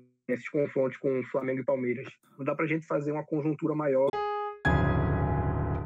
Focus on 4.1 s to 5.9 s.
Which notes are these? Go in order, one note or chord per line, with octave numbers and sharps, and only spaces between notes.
G#4
D1 G1 F2 C#3 G#5 G#6